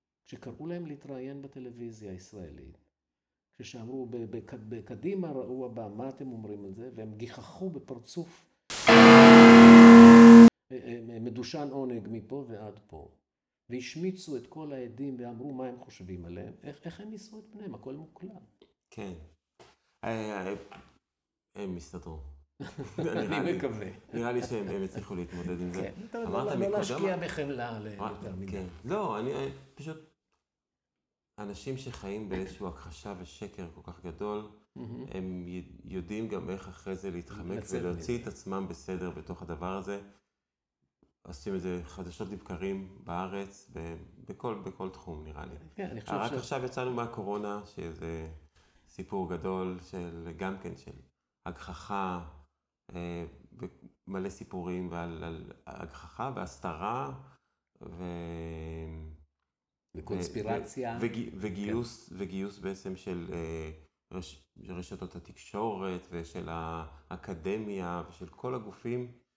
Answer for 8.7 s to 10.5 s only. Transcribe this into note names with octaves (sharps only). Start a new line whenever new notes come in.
A#3 E4 A#4 E5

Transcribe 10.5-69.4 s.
אה, אה, מדושן עונג מפה ועד פה. והשמיצו את כל העדים ואמרו מה הם חושבים עליהם, איך, איך הם יישאו את פניהם, הכל מוקלט. כן. אה, אה, הם יסתדרו. אני מקווה. נראה לי שהם יצליחו להתמודד עם זה. כן, אתה יודע, לא להשקיע בחמלה יותר מדי. כן. לא, אני פשוט... אנשים שחיים באיזושהי הכחשה ושקר כל כך גדול, הם יודעים גם איך אחרי זה להתחמק ולהוציא את עצמם בסדר בתוך הדבר הזה. עושים את זה חדשות לבקרים בארץ, בכל, בכל תחום נראה לי. כן, אני חושב רק ש... עכשיו יצאנו מהקורונה, שזה סיפור גדול של, גם כן, של הגחכה, אה, מלא סיפורים ועל על הגחכה והסתרה, ו... וקונספירציה. ו... ו... וגיוס, כן. וגיוס בעצם של אה, רש... רשתות התקשורת ושל האקדמיה ושל כל הגופים.